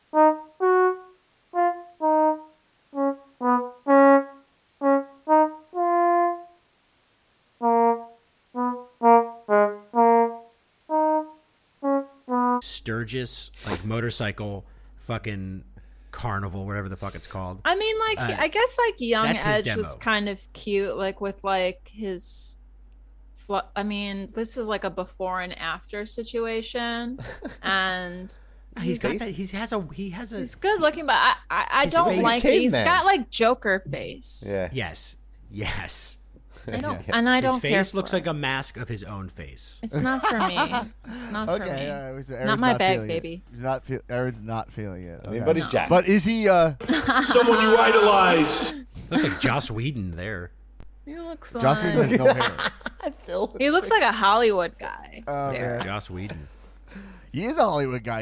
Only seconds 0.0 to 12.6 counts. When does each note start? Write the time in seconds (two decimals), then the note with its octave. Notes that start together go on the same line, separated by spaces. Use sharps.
0.15 D#4
0.61 F#4
1.55 F4
2.02 D#4
2.95 C#4
3.42 B3
3.88 C#4
4.83 C#4
5.29 D#4
5.76 F4
7.63 A#3
8.56 B3
9.03 A#3
9.50 G#3
9.96 A#3
10.90 D#4
11.83 C#4
12.30 B3